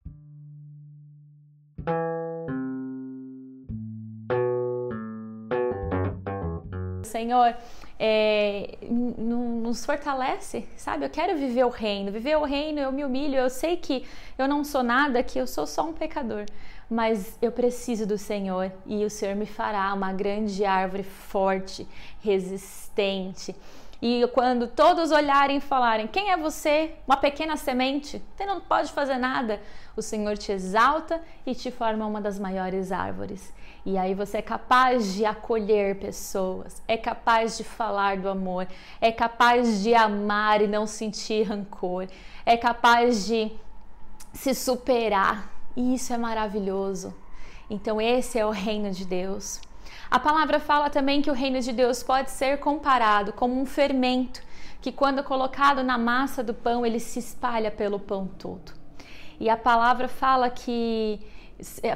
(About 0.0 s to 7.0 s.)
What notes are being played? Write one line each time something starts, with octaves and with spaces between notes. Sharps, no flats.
D3
D3
E3
C3
A2
B2
A2
B2
G2
E2
F#2
G2
F#2
G2
E2
G2
F#2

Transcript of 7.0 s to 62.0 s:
Senhor, é, nos fortalece, sabe? Eu quero viver o reino, viver o reino, eu me humilho, eu sei que eu não sou nada, que eu sou só um pecador, mas eu preciso do Senhor e o Senhor me fará uma grande árvore forte, resistente e quando todos olharem e falarem: Quem é você? Uma pequena semente? Você não pode fazer nada. O Senhor te exalta e te forma uma das maiores árvores. E aí você é capaz de acolher pessoas, é capaz de falar do amor, é capaz de amar e não sentir rancor, é capaz de se superar. E isso é maravilhoso. Então, esse é o reino de Deus. A palavra fala também que o reino de Deus pode ser comparado como um fermento que, quando colocado na massa do pão, ele se espalha pelo pão todo. E a palavra fala que a